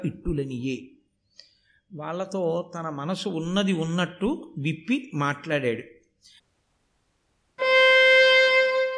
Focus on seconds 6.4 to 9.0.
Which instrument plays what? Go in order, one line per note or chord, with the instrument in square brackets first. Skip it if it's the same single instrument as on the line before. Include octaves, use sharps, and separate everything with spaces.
[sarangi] C5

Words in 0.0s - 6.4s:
ఇట్టులనియే. వాళ్ళతో తన మనసు ఉన్నది ఉన్నట్టు విప్పి మాట్లాడాడు.